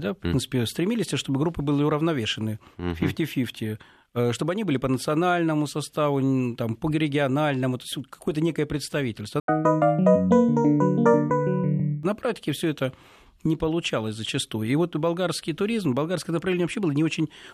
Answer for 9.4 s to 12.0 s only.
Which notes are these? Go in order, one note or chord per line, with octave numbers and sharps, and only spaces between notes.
D#3 D#5 F#5
D#3 B4 D#5
D#3 D5 F5
F#3
B4 D#5
F#2
A#3 B4
D3
A#4
D3
F#3 B4
A#3
A#4 D5
D3
D3 B4
F#3
D3
D3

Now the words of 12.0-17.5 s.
А на практике все это не получалось зачастую. И вот болгарский туризм, болгарское направление вообще было не очень